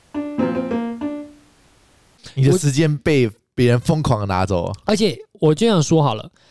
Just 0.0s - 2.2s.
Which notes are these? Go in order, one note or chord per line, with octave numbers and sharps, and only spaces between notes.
D4
A#2 F3 C4
C4
A#3
D4